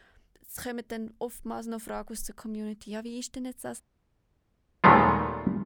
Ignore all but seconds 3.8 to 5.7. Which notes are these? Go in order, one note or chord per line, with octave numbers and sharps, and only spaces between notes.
D#2 A#2 G#3 A3 B3 F4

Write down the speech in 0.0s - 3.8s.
Es kommen dann oftmals noch Fragen aus der Community, ja, wie ist denn jetzt das